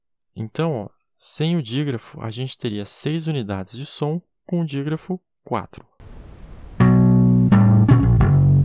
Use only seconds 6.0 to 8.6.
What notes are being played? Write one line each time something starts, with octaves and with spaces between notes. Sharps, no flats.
B2 F#3
A2 G3 A3
A#2 C#4
A#1
F#1